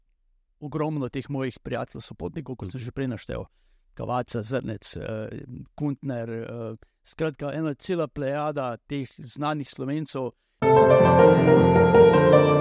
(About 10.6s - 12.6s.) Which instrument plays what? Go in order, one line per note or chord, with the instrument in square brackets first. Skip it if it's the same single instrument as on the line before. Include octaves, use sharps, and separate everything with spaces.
[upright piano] C3 A4
C5
C3
D5
F2
C5
D#3 A#4
C3
A#4
F2
F2 A#4
F2 A#4
D3 C5
D3 D5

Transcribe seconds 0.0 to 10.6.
ogromno teh mojih prijateljev, sopotnikov, kot sem že prej naštel. Kavaca, Zrnec, uh, Kuntner, uh, skratka, ena cela plejada teh znanih slovencev.